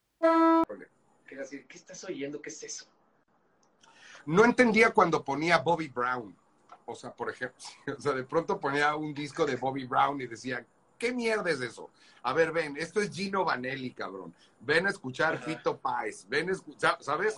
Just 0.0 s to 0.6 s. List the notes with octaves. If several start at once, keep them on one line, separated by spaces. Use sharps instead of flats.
E4